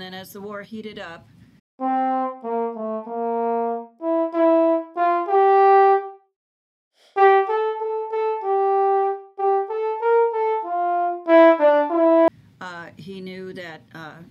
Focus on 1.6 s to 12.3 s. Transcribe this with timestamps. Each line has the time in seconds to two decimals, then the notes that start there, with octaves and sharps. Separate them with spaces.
1.81 C4
2.44 A#3
2.75 A3
3.07 A#3
4.02 E4
4.34 E4
4.96 F4
5.28 G4
7.17 G4
7.49 A4
7.80 A4
8.12 A4
8.43 G4
9.39 G4
9.69 A4
10.01 A#4
10.33 A4
10.64 F4
11.28 E4
11.59 D4
11.91 E4